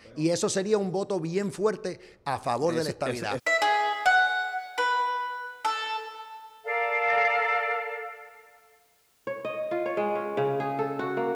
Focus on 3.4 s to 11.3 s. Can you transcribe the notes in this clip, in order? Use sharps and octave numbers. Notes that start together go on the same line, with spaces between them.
E5
G#4
F#5
B4
A4
A4 A#4 D5 F5
C#5
D#5
F4
C#5
G#3
C#4
C#3
G#4
A4
F#4
A#3